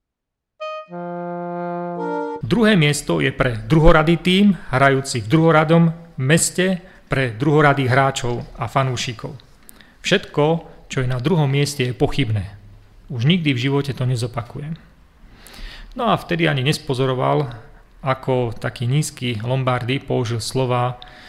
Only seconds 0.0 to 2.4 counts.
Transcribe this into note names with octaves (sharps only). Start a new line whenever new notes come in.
D#5
F3
D4 A#4